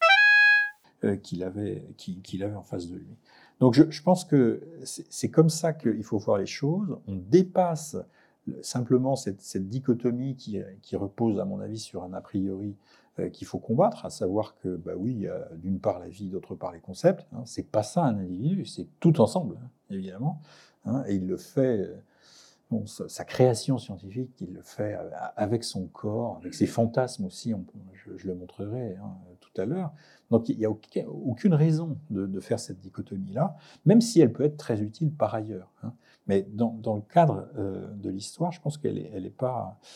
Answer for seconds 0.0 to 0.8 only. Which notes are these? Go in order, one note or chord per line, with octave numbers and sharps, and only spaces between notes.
E5
G5
G#5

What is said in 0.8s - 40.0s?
euh, qu'il avait, qu'il avait en face de lui. Donc je, pense que c'est comme ça qu'il faut voir les choses. On dépasse simplement cette, dichotomie qui, repose, à mon avis, sur un a priori qu'il faut combattre, à savoir que, bah oui, d'une part la vie, d'autre part les concepts. Hein, c'est pas ça un individu, c'est tout ensemble, hein, évidemment. Hein, et il le fait bon, sa, création scientifique, il le fait avec son corps, avec ses fantasmes aussi, je, le montrerai hein, tout à l'heure. Donc il n'y a aucune raison de, faire cette dichotomie-là, même si elle peut être très utile par ailleurs. Hein. Mais dans, le cadre euh, de l'histoire, je pense qu'elle n'est est pas,